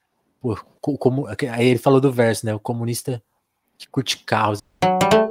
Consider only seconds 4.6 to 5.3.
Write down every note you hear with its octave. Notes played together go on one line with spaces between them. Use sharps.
F#3
G3
A3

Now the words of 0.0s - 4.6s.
Pô, como, aí ele falou do verso, né? O comunista que curte carros.